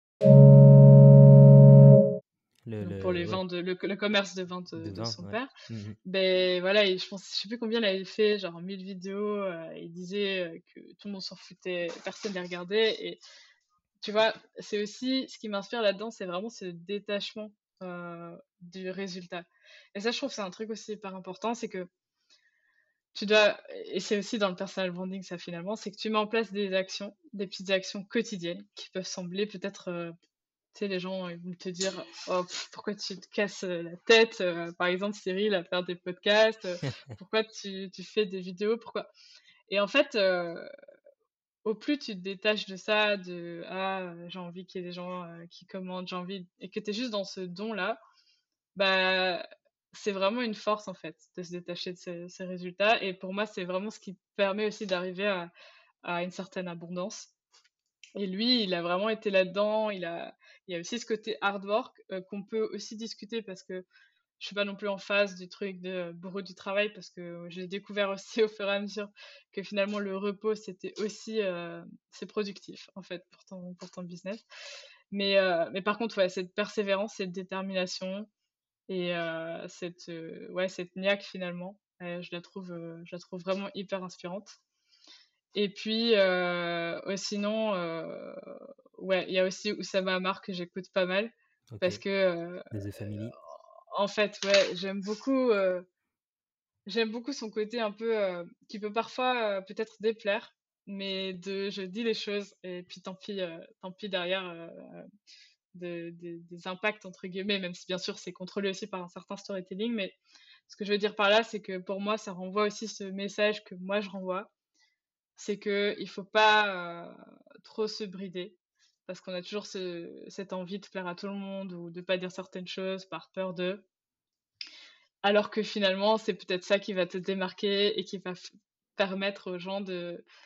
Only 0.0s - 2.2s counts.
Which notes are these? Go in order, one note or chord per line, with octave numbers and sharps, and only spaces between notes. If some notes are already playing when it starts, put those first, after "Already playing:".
C#3 F#3 G#3